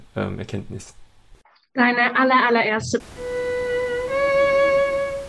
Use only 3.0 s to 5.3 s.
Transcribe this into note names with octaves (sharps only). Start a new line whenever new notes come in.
B4
C#5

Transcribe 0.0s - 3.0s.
ähm, Erkenntnis. Deine aller, allererste